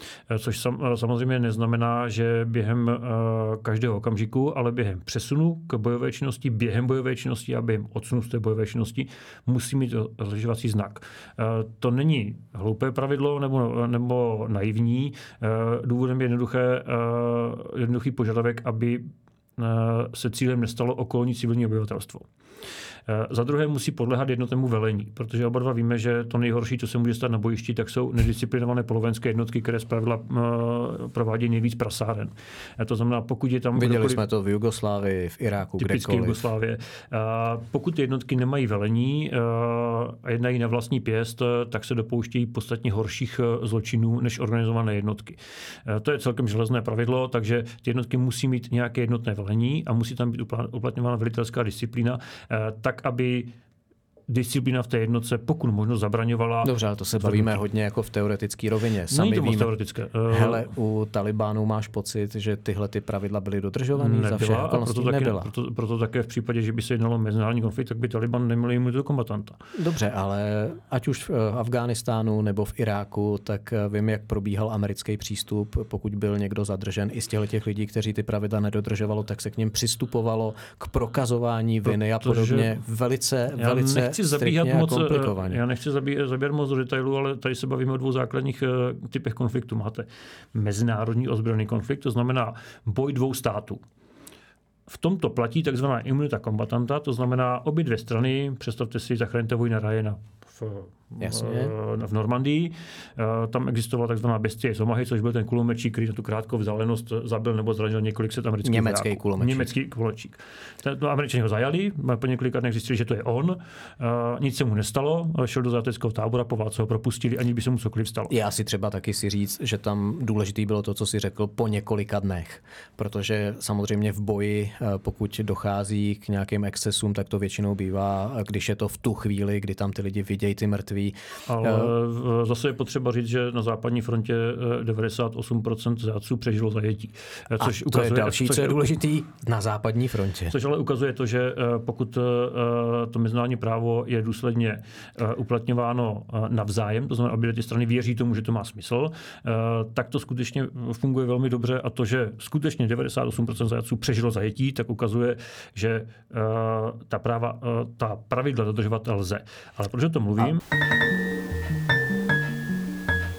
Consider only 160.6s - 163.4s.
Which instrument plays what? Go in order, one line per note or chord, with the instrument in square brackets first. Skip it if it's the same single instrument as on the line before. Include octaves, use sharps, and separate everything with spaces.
[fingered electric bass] D3 [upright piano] A#6
[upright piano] A6
[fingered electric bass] A#3 [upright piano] A#6
[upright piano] A6
[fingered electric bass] F#3
D4
E2
D#3
[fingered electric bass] C3 [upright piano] A6
[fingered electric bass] G3
[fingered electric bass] D3 [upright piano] G#6
[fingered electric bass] A#3
F#3
D4
[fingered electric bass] F2 [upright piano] G#6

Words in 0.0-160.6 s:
Což sam, samozřejmě neznamená, že během každého okamžiku, ale během přesunu k bojové činnosti, během bojové činnosti a během odsunu z té bojové společnosti musí mít rozlišovací znak. Eh, to není hloupé pravidlo nebo, nebo naivní. Eh, důvodem je jednoduché, eh, jednoduchý požadavek, aby se cílem nestalo okolní civilní obyvatelstvo. Eh, za druhé musí podlehat jednotnému velení, protože oba dva víme, že to nejhorší, co se může stát na bojišti, tak jsou nedisciplinované polovenské jednotky, které zpravidla eh, provádějí nejvíc prasáren. Eh, to znamená, pokud je tam. Viděli kdokoliv, jsme to v Jugoslávii, v Iráku, typicky kdekoliv. Jugoslávie. Pokud ty jednotky nemají velení a jednají na vlastní pěst, tak se dopouštějí podstatně horších zločinů než organizované jednotky. To je celkem železné pravidlo, takže ty jednotky musí mít nějaké jednotné velení a musí tam být uplatňována velitelská disciplína, tak aby disciplína v té jednotce pokud možno zabraňovala. Dobře, ale to se bavíme hodně jako v teoretické rovině. Sami Není to víme, teoretické. Eh, hele, u Talibánů máš pocit, že tyhle ty pravidla byly dodržovány nebyla, za všech a proto, taky, nebyla. Proto, proto, také v případě, že by se jednalo o mezinárodní konflikt, tak by Taliban neměl imunitu kombatanta. Dobře, ale ať už v eh, Afghánistánu nebo v Iráku, tak eh, vím, jak probíhal americký přístup. Pokud byl někdo zadržen i z těch lidí, kteří ty pravidla nedodržovalo, tak se k ním přistupovalo k prokazování viny Protože a podobně. Velice, velice nechci zabíhat moc, eh, já nechci zabíhat moc do detailů, ale tady se bavíme o dvou základních eh, typech konfliktu. Máte mezinárodní ozbrojený konflikt, to znamená boj dvou států. V tomto platí takzvaná imunita kombatanta, to znamená obě dvě strany, představte si, zachraňte vojna Ryana v Jasně. Eh, v Normandii. Eh, tam existovala takzvaná bestie z Omahy, což byl ten kulomečík, který na tu krátkou vzdálenost zabil nebo zranil několik set amerických Německý vojáků. kulomečík. Německý kulomečík. No, Američani ho zajali, po několika dnech zjistili, že to je on. Eh, nic se mu nestalo, šel do záteckého tábora, po válce ho propustili, ani by se mu cokoliv stalo. Já si třeba taky si říct, že tam důležitý bylo to, co si řekl, po několika dnech. Protože samozřejmě v boji, pokud dochází k nějakým excesům, tak to většinou bývá, když je to v tu chvíli, kdy tam ty lidi vidějí ty mrtví, ale uh, zase je potřeba říct, že na západní frontě 98% eh, zajatců přežilo zajetí. Což a to ukazuje, je další, což co je důležitý na západní frontě. Což ale ukazuje to, že pokud to mezinárodní právo je důsledně uplatňováno navzájem, to znamená, obě ty strany věří tomu, že to má smysl, tak to skutečně funguje velmi dobře a to, že skutečně 98% zajatců přežilo zajetí, tak ukazuje, že ta, práva, ta pravidla dodržovat lze. Ale proč o tom mluvím?